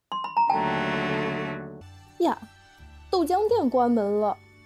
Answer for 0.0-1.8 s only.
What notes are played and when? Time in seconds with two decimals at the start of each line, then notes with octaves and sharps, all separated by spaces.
0.12 C6
0.24 B5
0.37 A#5
0.50 D#2 D3 F#3 A3 G5 A5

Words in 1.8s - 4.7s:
呀，豆浆店关门了，